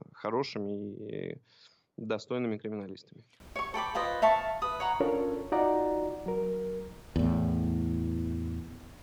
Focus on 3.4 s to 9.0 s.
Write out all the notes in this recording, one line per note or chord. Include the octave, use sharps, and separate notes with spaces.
C#5 C#6
A4 G5 B5 D6
F4 B4 C5 D#5
E5 F5 A5 C#6
B4 D#6
C#5 F#5 A#5
C#4 D4 F4 A4 A#4 C#5
D#4 F4 F#4 D5 F#5 A#5
F#3 A#4
E2 A2